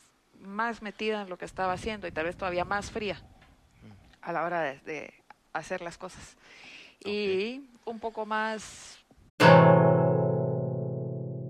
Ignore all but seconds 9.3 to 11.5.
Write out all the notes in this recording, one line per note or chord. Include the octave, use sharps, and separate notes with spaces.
A2 C3 E3 F#3 G#3 A3